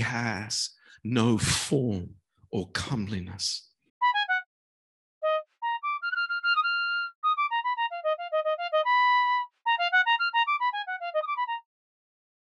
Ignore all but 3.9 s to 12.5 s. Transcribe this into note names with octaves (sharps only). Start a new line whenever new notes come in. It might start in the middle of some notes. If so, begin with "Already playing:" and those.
B5
G#5
F#5
D#5
A#5
D6
F6
F#6
F6
F6
F6
D#6
F6
D#6
D6
A#5
B5
A#5
F5
D#5
F5
D#5
D#5
F5
D#5
B5
A#5
F5
F#5
A#5
F6
A#5
D6
B5
G#5
F#5
F5
D#5
D#6
D6
B5
A#5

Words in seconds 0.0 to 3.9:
has no form or comeliness,